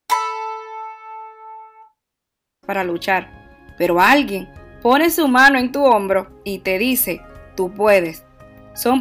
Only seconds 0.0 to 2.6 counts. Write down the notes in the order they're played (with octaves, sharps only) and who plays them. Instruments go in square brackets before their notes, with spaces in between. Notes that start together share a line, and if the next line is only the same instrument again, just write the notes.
[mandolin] A4 B5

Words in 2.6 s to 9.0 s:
para luchar, pero alguien pone su mano en tu hombro y te dice, tú puedes. Son